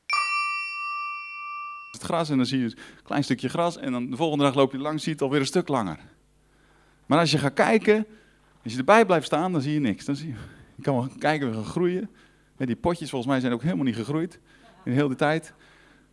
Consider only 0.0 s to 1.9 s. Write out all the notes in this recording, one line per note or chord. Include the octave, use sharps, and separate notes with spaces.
D6 D7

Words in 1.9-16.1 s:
het gras en dan zie je een klein stukje gras. En dan de volgende dag loop je langs, zie je het alweer een stuk langer. Maar als je gaat kijken, als je erbij blijft staan, dan zie je niks. Dan zie je, je kan wel kijken, we gaan groeien. Die potjes volgens mij zijn ook helemaal niet gegroeid in heel de tijd.